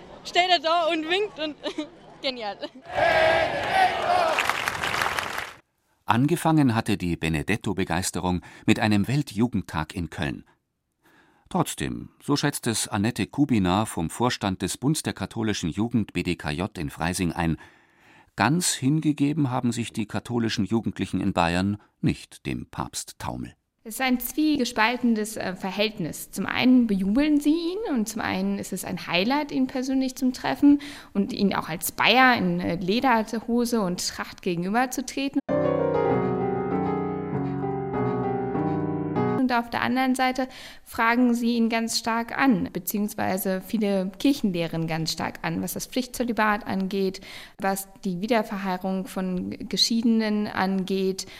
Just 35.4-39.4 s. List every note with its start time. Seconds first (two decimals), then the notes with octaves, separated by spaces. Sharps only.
35.49 F#2 D#3 F#3 C5 D5
35.64 B4 C#5
35.79 A#4 C5
35.94 G#4 A#4
36.05 G4
36.09 C2 B2 F#3 G#4
36.41 G4
36.55 G#4
36.71 F#2 D#3 F#3 G4 A4
36.86 G#4
37.33 C#2 C#3 F#3
37.62 G4
37.93 C2 B2 F#3 G#4
38.23 G4
38.54 G2 D#3 F#3 G4
39.15 B2 F#3 G#4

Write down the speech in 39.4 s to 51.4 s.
Und auf der anderen Seite fragen sie ihn ganz stark an, beziehungsweise viele Kirchenlehren ganz stark an, was das Pflichtzölibat angeht, was die Wiederverheiratung von Geschiedenen angeht,